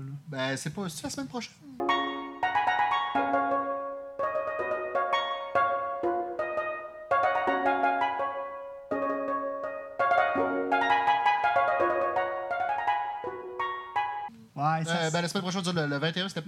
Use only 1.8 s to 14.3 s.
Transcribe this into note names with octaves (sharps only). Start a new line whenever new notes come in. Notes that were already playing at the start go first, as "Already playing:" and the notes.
Already playing: C#4 F4 G#4
A#5 C#6
F#5 A#5
G#5 B5
F#5 A#5
G#5 B5
A#5 C#6
C#4 G#4 B4 F5 G#5
C#5 F5
C#5
C#5
D#5
D#5
D#5
F#4 B4 D#5
D#5
C#5 F5
A#5 C#6
C#5 F5
F4 B4
D#5
D#5
C#5 F5
D#5 F#5
F#5 A#5
C#4 F#4 C#5 F#5 A#5
F5 G#5
F5 G#5
G#5 B5
C#5
C#4 G#4 C#5 D#5
C#5
D#5
C#5
D#5
C#5 F5
F5
D#5 F#5
C#4 F#4 A#4
F5 G#5
A#5
G#5 B5
G#5 B5
G#5 B5
F5 G#5
C#5 F5
D#5
F4 B4 C#5
D#5
C#5
F#5 A#5
F5
F#5
G#5
A#5
G#5 B5
F#4 B4
A#5 C#6
G#5 B5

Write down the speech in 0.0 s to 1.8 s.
Là. Ben, c'est pas. C'est la semaine prochaine.